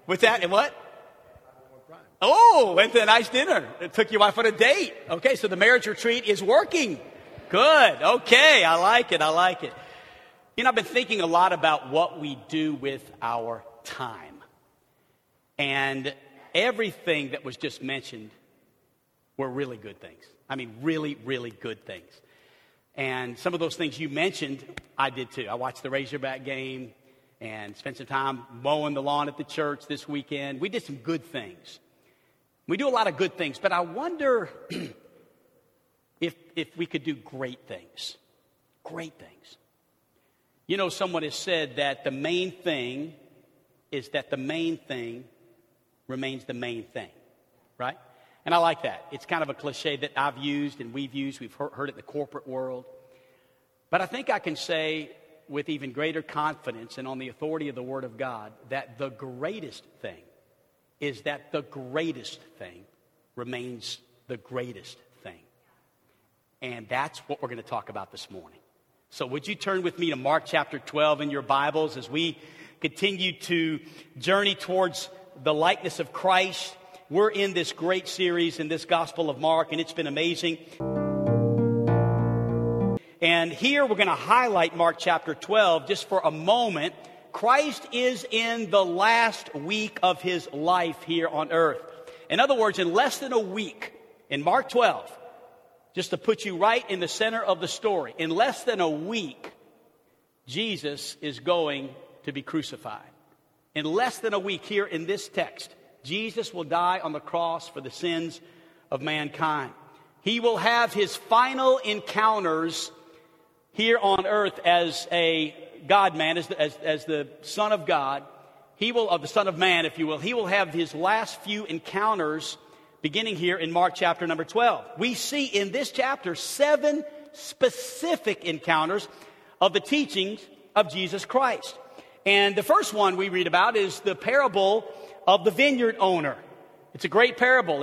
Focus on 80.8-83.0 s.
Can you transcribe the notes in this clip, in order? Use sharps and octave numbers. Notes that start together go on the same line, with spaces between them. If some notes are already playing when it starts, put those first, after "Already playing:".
Already playing: C2
D4
A#2
A#3
A#1
A#3
A#2
G3